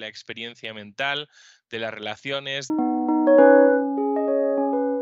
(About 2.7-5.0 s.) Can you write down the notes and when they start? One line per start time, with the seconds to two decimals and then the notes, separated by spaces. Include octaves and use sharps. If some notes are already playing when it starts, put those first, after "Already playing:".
Already playing: D#4
2.78 B3
3.08 D#4
3.27 C#5
3.38 C#4 B4
3.68 C#4
3.98 G#4
4.16 D#5
4.27 C#4 C#5
4.57 C#4
4.73 B4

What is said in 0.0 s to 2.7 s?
la experiencia mental, de las relaciones,